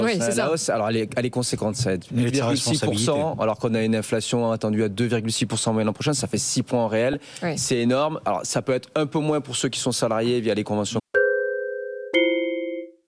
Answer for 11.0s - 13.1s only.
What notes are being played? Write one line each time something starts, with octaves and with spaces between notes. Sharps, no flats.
G#4 B4 C5 G6
E4 F4 C5 C7 C#7 G7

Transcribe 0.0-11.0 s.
Oui, c'est la ça. hausse, alors elle est, elle est conséquente, ça va être Elle est de sa responsabilité. 8,6%, alors qu'on a une inflation attendue à 2,6% en moyenne l'an prochain, ça fait 6 points en réel. Oui. C'est énorme. Alors, ça peut être un peu moins pour ceux qui sont salariés via les conventions